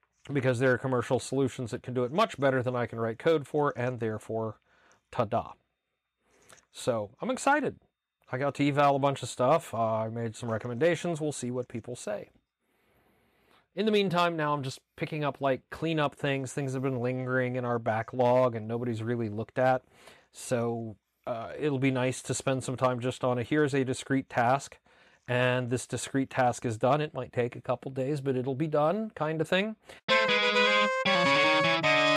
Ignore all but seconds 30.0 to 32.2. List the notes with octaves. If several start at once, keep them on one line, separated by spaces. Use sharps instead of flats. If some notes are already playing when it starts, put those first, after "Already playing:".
A3 C5
G#3 B4
B4
B4
C5
G3 C#5
F3
C#3
D3
D#3
E3
D3 D#5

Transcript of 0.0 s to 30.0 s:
because there are commercial solutions that can do it much better than I can write code for, and therefore, ta-da. So I'm excited. I got to eval a bunch of stuff. Uh, I made some recommendations. We'll see what people say. In the meantime, now I'm just picking up like cleanup things. Things have been lingering in our backlog and nobody's really looked at. So uh, it'll be nice to spend some time just on a here's a discrete task, and this discrete task is done. It might take a couple days, but it'll be done, kind of thing,